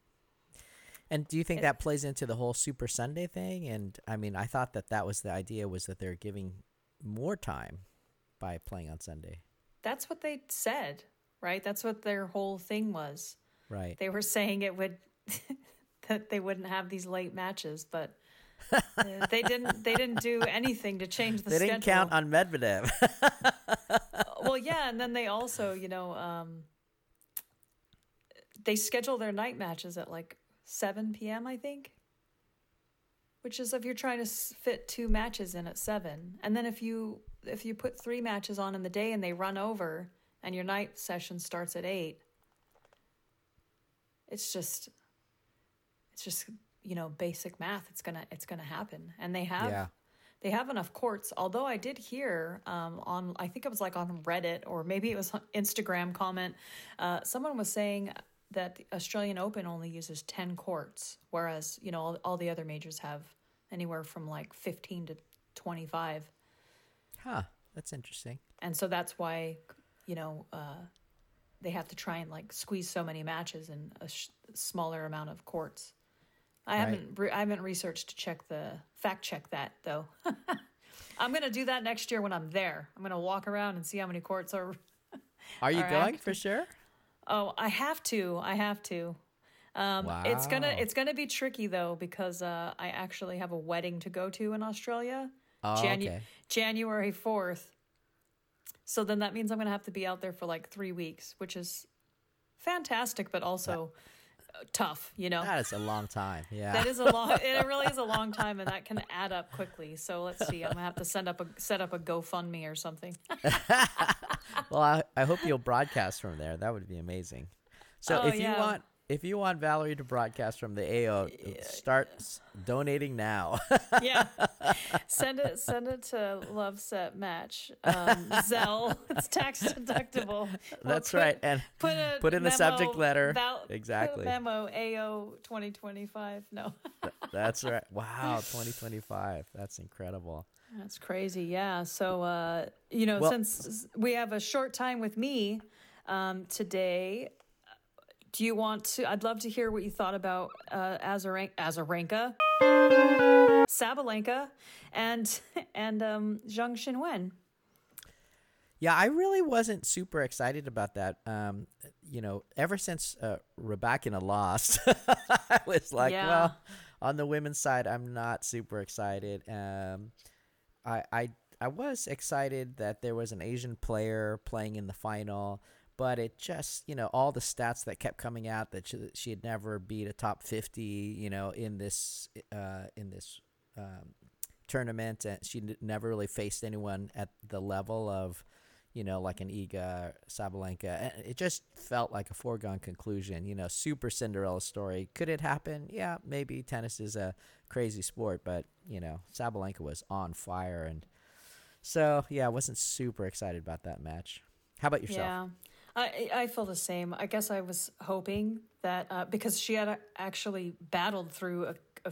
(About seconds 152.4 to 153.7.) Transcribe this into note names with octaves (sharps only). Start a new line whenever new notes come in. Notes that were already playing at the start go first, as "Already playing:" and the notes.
Already playing: D#5
D4 C5
C#4 C5
C#4 B4
C#4 A#4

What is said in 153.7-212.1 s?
Sabalenka and and um Zheng Qinwen Yeah, I really wasn't super excited about that. Um, you know, ever since uh, Rebecca lost, I was like, Yeah. well, on the women's side, I'm not super excited. Um, I, I, I was excited that there was an Asian player playing in the final, but it just, you know, all the stats that kept coming out that she, she had never beat a top 50, you know, in this, uh, in this, um, tournament and she never really faced anyone at the level of you know like an Iga Sabalenka and it just felt like a foregone conclusion you know super Cinderella story. Could it happen? Yeah maybe. Tennis is a crazy sport but you know Sabalenka was on fire and so yeah I wasn't super excited about that match. How about yourself? Yeah, I I feel the same. I guess I was hoping that uh, because she had actually battled through a, a